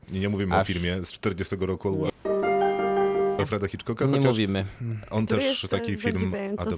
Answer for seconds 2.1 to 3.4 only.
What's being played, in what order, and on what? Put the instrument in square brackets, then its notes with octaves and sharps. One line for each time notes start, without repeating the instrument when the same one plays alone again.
[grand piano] G3 [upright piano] D#5
[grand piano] G3 [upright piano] F5
[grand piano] G4 [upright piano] G5
[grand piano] G3 [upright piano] F5
[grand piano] G4 [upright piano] G5
[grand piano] G3 [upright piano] F5